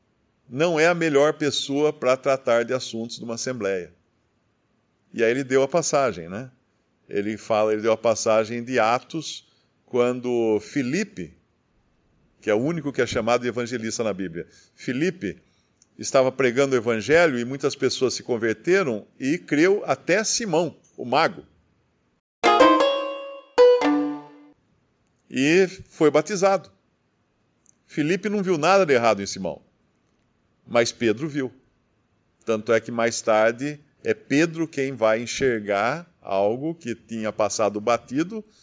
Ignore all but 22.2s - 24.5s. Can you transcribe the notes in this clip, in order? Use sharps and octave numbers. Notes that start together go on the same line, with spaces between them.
A#3 F4 G#4
D#4 E4 C5
C#5
B4
D3 D4